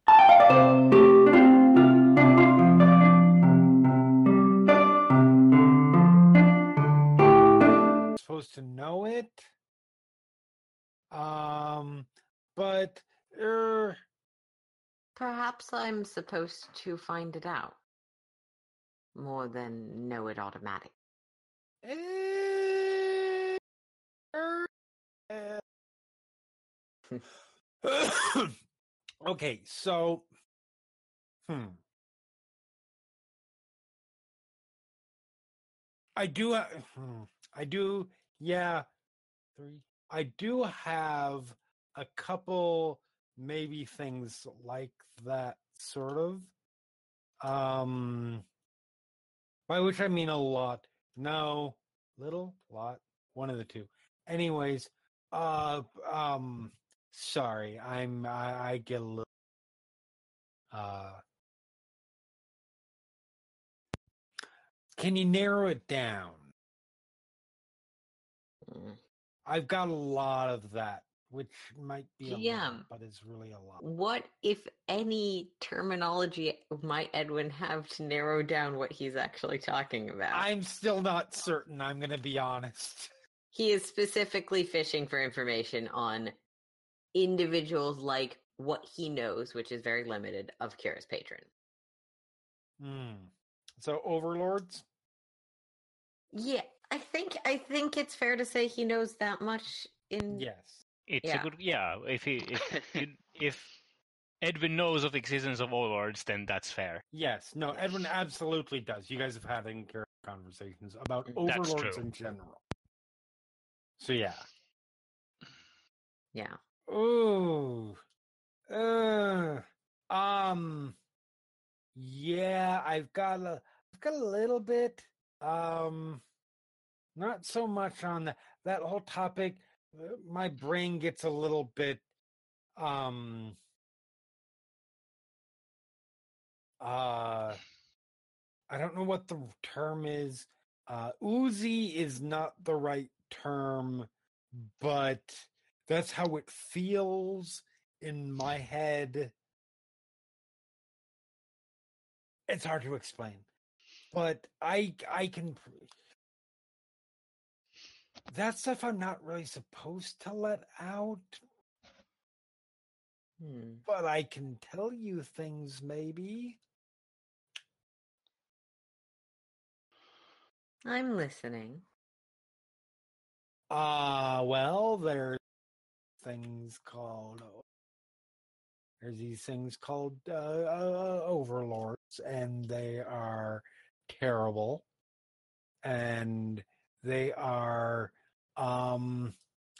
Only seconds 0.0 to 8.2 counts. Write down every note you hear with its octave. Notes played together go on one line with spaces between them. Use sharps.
A5
G5
F5
D5
C3 C5
A3 G4
D4
C4 F4
C3 F4
C3 D4
F4
F3
D5
D4
C3
C3
G3
D4 D5
C3
D3
F3
D4
D3
A2 G4
A3 D4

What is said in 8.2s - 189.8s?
supposed to know it. Um, but er, Perhaps I'm supposed to find it out more than know it automatically. eh. okay, so, hmm. I do. hmm, I do. Yeah, three. I do have a couple, maybe things like that, sort of. Um, by which I mean a lot. No, little, lot, one of the two. Anyways, uh, um, sorry, I'm I, I get a little. Uh, can you narrow it down? Mm. I've got a lot of that, which might be a Yeah. lot, but it's really a lot. What, if any, terminology might Edwin have to narrow down what he's actually talking about? I'm still not certain. I'm going to be honest. He is specifically fishing for information on individuals like what he knows, which is very limited, of Kira's patron. Hmm. So overlords. Yeah, I think I think it's fair to say he knows that much. In Yes. It's Yeah. a good yeah. If he if if Edwin knows of the existence of overlords, then that's fair. Yes. No. Edwin absolutely does. You guys have had in conversations about overlords in general. So yeah. yeah, Ooh. Uh, um. Yeah, I've got a, I've got a little bit. Um, not so much on the, that whole topic. Uh, My brain gets a little bit. Um. Uh, I don't know what the term is. Uh, oozy is not the right term, but that's how it feels in my head. It's hard to explain, but I I can. That stuff I'm not really supposed to let out, Hmm. but I can tell you things maybe. I'm listening. Uh well, there's things called there's these things called uh, uh, overlords, and they are terrible, and they are um